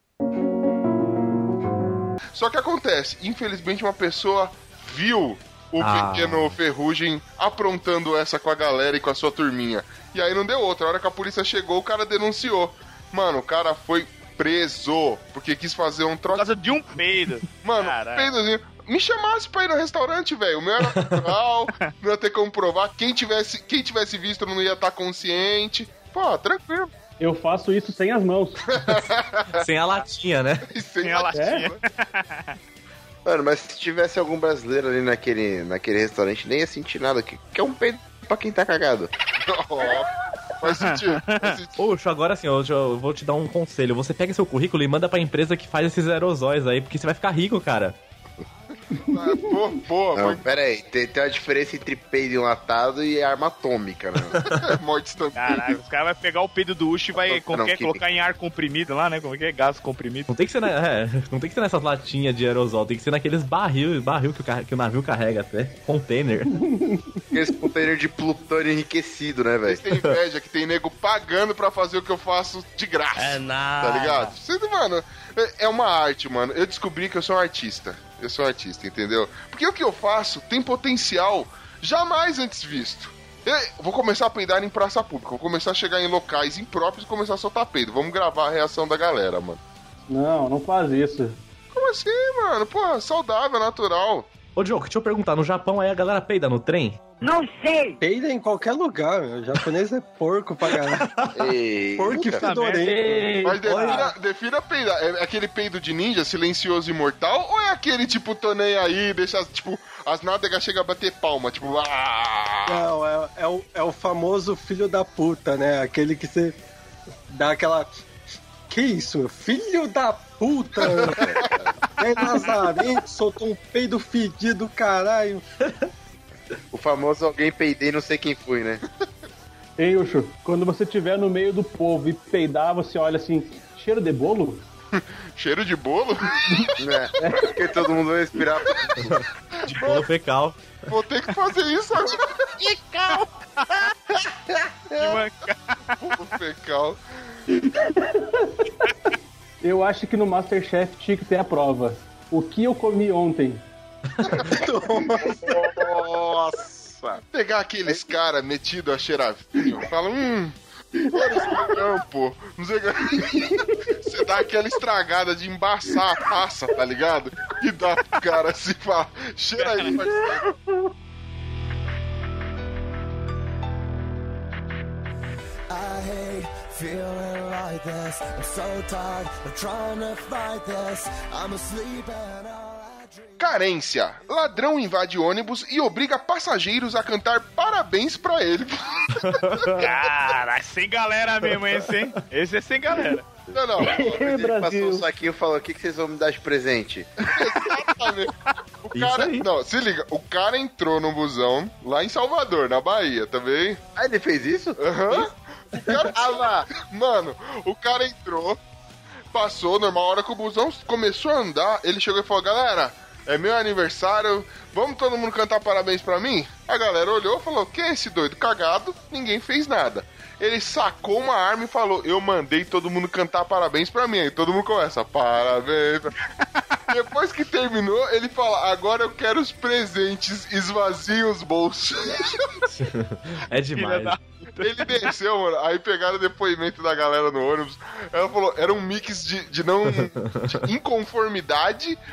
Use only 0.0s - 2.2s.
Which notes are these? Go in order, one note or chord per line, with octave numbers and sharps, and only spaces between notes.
A#3 C#4
F#3 C#4
A#3
A#3 C#4
A#2 E4
A#2
A#3
A#2
F#3
G#2
F#3